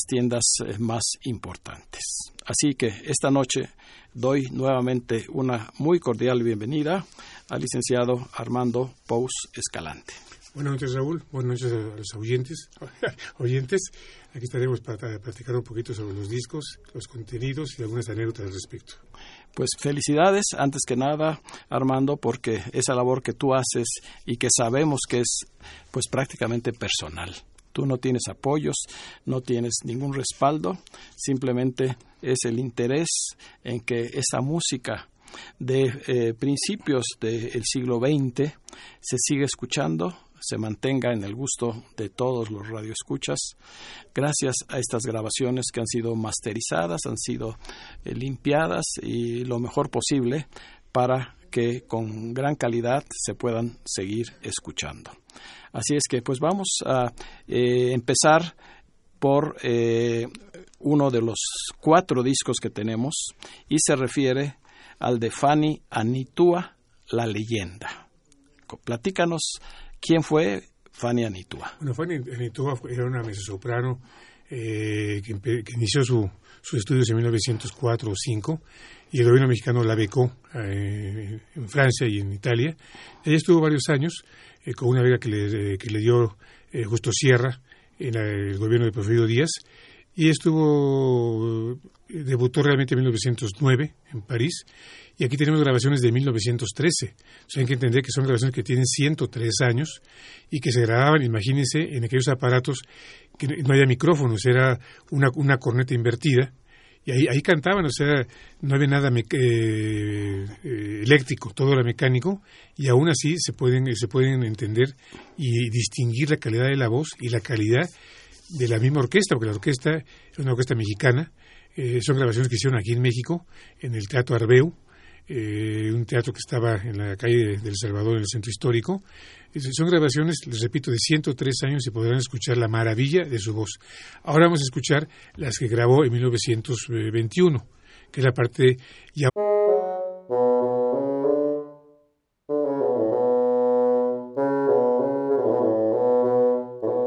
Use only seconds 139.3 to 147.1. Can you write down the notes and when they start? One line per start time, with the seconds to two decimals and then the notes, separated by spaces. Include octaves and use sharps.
139.37 G#3
139.68 F#3
140.31 B2
140.62 B2
140.93 C#3
141.24 D3
142.49 D3
142.65 C#3
142.80 B2
142.96 A2
143.12 B2
144.37 C#3
144.68 B2
144.99 C#3
145.31 C#3
145.37 B2
145.44 A2
145.51 B2
145.61 A2
145.92 B2
146.24 B2
146.82 A2
146.86 B2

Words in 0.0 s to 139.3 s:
tiendas más importantes. Así que esta noche doy nuevamente una muy cordial bienvenida al licenciado Armando Pous Escalante. Buenas noches, Raúl. Buenas noches a los oyentes. oyentes. Aquí estaremos para platicar un poquito sobre los discos, los contenidos y algunas anécdotas al respecto. Pues felicidades, antes que nada, Armando, porque esa labor que tú haces y que sabemos que es pues prácticamente personal. Tú no tienes apoyos, no tienes ningún respaldo, simplemente es el interés en que esa música de eh, principios del siglo XX se siga escuchando, se mantenga en el gusto de todos los radioescuchas, gracias a estas grabaciones que han sido masterizadas, han sido eh, limpiadas y lo mejor posible para que con gran calidad se puedan seguir escuchando. Así es que pues vamos a eh, empezar por eh, uno de los cuatro discos que tenemos y se refiere al de Fanny Anitua, La leyenda. Platícanos quién fue Fanny Anitua. Bueno, Fanny Anitua era una mezzosoprano eh, que, inició su, sus estudios en 1904 o 5 y el gobierno mexicano la becó eh, en Francia y en Italia. Ella estuvo varios años eh, con una beca que le, que le dio eh, Justo Sierra en el gobierno de Porfirio Díaz y estuvo debutó realmente en 1909 en París y aquí tenemos grabaciones de 1913. O sea, hay que entender que son grabaciones que tienen 103 años y que se grababan, imagínense, en aquellos aparatos que no había micrófonos, era una, una corneta invertida y ahí, ahí cantaban, o sea, no había nada eh, eh, eléctrico, todo era mecánico, y aún así se pueden, se pueden entender y distinguir la calidad de la voz y la calidad de la misma orquesta, porque la orquesta es una orquesta mexicana, eh, son grabaciones que hicieron aquí en México, en el Teatro Arbeu, eh, un teatro que estaba en la calle del Salvador, en el centro histórico. Son grabaciones, les repito, de 103 años y podrán escuchar la maravilla de su voz. Ahora vamos a escuchar las que grabó en 1921 que es la parte ya